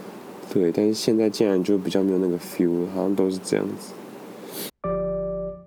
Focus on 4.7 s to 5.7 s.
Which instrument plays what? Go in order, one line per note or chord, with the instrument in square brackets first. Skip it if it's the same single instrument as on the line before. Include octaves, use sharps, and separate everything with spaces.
[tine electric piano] G1 F3 G4 D5 D6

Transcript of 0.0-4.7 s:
对，但是现在竟然就比较没有那个 feel，好像都是这样子。